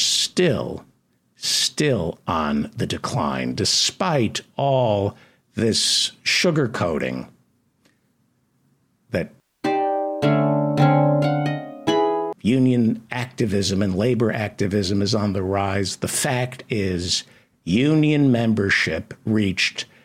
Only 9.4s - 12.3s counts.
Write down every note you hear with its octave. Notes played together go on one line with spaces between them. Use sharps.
D#4 G4 C5 D5
D3 A3 C#4
D3 C4 C#4
F5 F#5
D#5
E3 G#4 B5